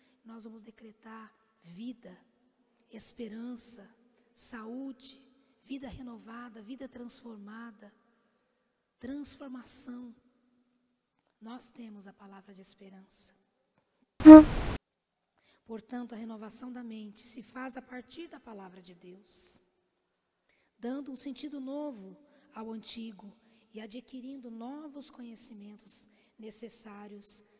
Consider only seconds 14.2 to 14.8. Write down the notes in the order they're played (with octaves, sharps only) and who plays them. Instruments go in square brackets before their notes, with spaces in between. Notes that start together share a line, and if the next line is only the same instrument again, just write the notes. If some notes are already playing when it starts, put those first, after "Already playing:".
[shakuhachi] D#4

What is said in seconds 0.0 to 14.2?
nós vamos decretar vida, esperança, saúde, vida renovada, vida transformada, transformação. Nós temos a palavra de esperança.